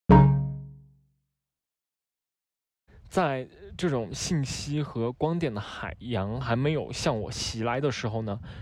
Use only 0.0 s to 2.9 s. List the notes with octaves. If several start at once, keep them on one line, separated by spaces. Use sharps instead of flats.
B1 C#3 D#4